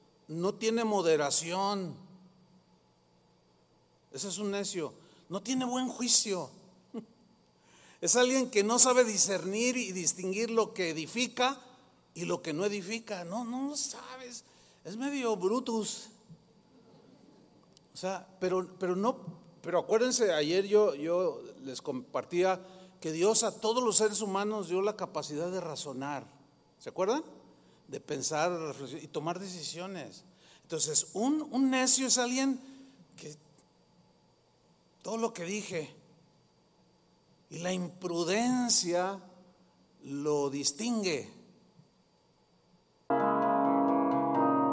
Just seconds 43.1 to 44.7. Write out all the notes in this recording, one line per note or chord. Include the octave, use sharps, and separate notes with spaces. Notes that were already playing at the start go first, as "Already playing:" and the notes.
Already playing: C#3 A#3 C#4 E4
G#3
C#3
E3
E3
C#3
A#2 D#4